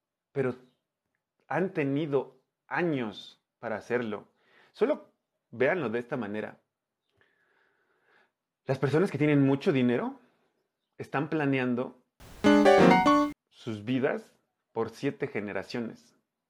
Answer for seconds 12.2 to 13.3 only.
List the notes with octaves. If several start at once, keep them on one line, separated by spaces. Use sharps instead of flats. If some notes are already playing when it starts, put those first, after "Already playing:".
G#3 D4
G4 C#5 D5 F#5
D#3 F3 F#3 A#3 C4
F#5 A#5 C7
D4 C#6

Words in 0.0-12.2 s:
pero han tenido años para hacerlo. Solo véanlo de esta manera. Las personas que tienen mucho dinero están planeando